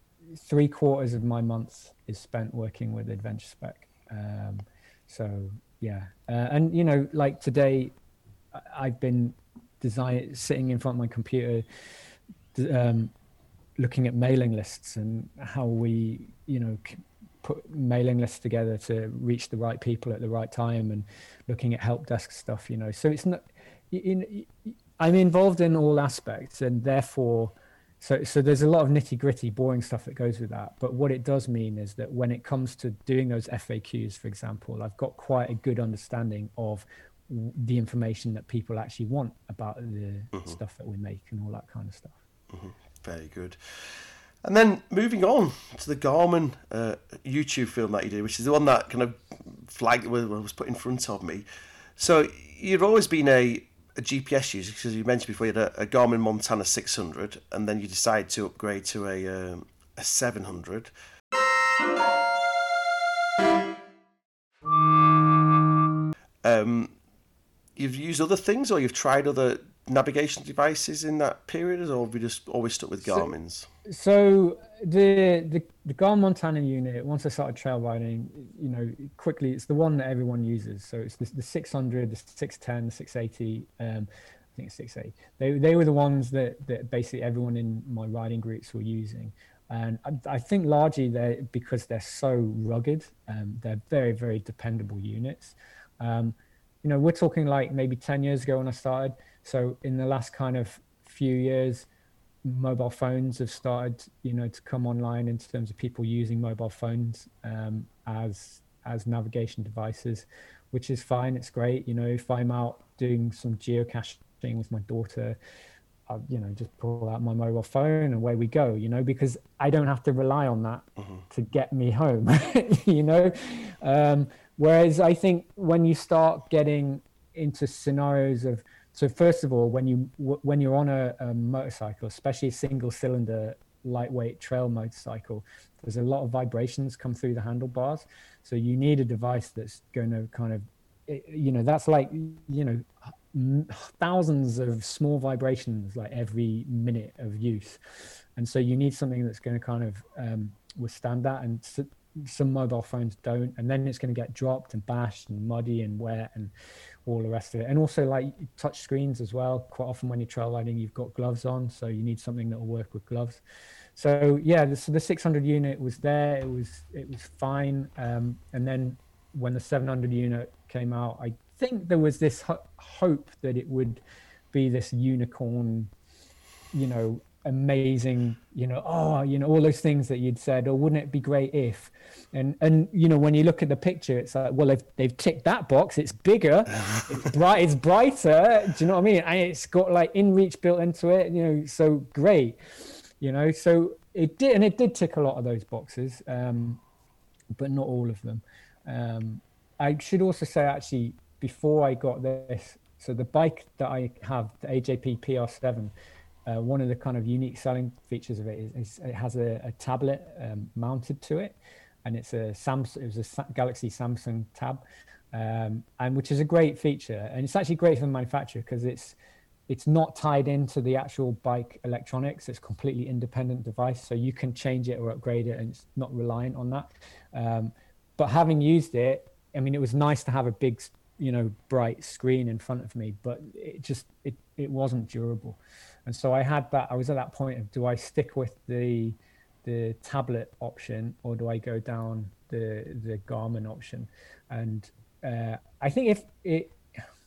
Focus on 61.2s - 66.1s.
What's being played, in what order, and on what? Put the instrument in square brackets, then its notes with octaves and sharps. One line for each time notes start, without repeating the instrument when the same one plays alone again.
[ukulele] C5 [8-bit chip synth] A#5 C6 E6
[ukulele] D4 F4 C5
[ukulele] C#5 A#5 [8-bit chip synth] F5
[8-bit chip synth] G3 E4 [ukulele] F5
[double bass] D#3 [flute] D6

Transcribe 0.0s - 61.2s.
three quarters of my month is spent working with Adventure Spec. Um, so yeah, uh, and you know, like today, I've been design sitting in front of my computer. Um, looking at mailing lists and how we, you know, put mailing lists together to reach the right people at the right time and looking at help desk stuff, you know. So it's not, in, I'm involved in all aspects and therefore, so, so there's a lot of nitty gritty, boring stuff that goes with that. But what it does mean is that when it comes to doing those FAQs, for example, I've got quite a good understanding of the information that people actually want about the mm-hmm. stuff that we make and all that kind of stuff. Mm-hmm. Very good. And then moving on to the Garmin uh, YouTube film that you did, which is the one that kind of flagged was put in front of me. So you've always been a, a GPS user because you mentioned before you had a, a, Garmin Montana 600, and then you decided to upgrade to a um, a 700.